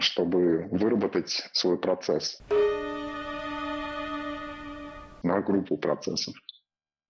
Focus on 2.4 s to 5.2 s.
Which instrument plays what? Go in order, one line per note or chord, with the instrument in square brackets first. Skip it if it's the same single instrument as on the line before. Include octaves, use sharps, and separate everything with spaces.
[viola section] D4 D#5 [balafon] G#4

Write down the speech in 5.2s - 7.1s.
на группу процессов.